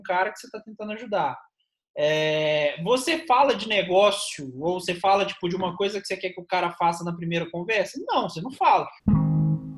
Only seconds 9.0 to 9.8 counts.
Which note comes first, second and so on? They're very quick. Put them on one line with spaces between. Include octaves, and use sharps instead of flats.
G#3 A3 D#3 C4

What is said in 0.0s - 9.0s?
cara que você está tentando ajudar. É, você fala de negócio ou você fala tipo de uma coisa que você quer que o cara faça na primeira conversa? Não, você não fala.